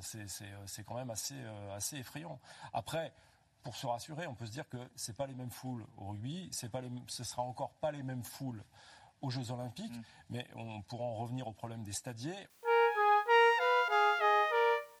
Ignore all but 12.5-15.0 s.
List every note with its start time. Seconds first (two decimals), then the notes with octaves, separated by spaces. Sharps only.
12.66 A#4 G#5
12.96 G#4
13.28 A#4 A#5
13.59 B4 F5
13.90 G#4 F5
14.21 G#4 D#5
14.51 A#4 D5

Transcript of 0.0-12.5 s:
C'est, quand même assez, euh, assez effrayant. Après, pour se rassurer, on peut se dire que c'est pas les mêmes foules au rugby, c'est pas les, ce sera encore pas les mêmes foules aux Jeux Olympiques, mais on pourra en revenir au problème des stadiers.